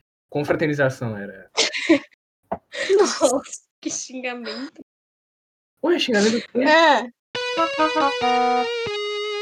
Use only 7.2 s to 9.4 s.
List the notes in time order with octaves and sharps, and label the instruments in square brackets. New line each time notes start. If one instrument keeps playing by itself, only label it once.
[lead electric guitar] B4
[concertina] E4 [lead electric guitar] C#5
[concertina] D#4 [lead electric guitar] B4
[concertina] D#4
[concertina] C#4 [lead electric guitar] B4
[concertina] B3 [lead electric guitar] A#4
[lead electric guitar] G#4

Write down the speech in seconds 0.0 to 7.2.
confraternização, era. Nossa, que xingamento. Ué, xingamento do quê? É.